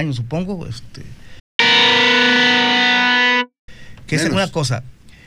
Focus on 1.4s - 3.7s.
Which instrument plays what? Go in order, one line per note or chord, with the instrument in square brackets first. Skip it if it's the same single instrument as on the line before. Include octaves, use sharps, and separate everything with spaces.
[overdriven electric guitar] B3 A#4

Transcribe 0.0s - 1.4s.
año, supongo, este,